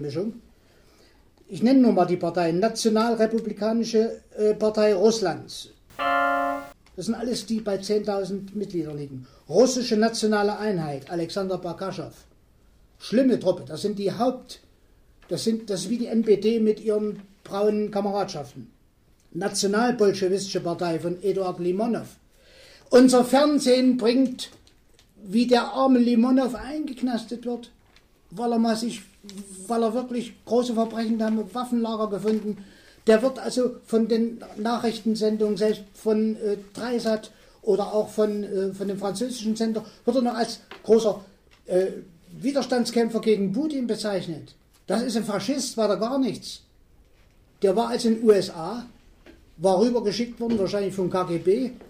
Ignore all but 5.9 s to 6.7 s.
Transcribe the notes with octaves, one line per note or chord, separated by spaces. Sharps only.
C#4 D5 F5 C6 E6 F6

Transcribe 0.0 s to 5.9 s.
Mischung. Ich nenne nur mal die Parteien. Nationalrepublikanische äh, Partei Russlands.